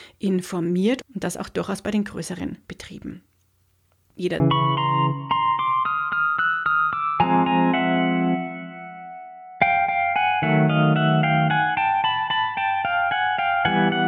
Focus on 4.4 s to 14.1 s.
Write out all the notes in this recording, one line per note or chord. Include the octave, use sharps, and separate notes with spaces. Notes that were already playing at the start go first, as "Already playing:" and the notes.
Already playing: C#3 E3
B5 C#6
A#5 C6
A#5 C6
C6 D6
D#6 F6
D#6 F6
E6 F#6
D#6 F6
D6 E6
F3 G#3 C4 G#5 A#5
G#5 A#5
E5 F#5
F5 G5
F5 G5
F#5 G#5
D#3 F#3 A3 E5 F#5
D#5 F5
E5 F#5
F5 G5
F#5 G#5
G5 A5
A5 B5
A5 B5
G5 A5
F5 G5
F#5 G#5
F5 G5
E3 G3 B3 F#5 G#5
F#5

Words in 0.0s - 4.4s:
informiert und das auch durchaus bei den größeren Betrieben. Jeder